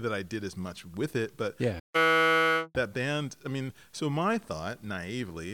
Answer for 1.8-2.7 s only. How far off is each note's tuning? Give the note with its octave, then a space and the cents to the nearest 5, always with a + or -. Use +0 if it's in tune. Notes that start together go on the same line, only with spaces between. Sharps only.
E3 -25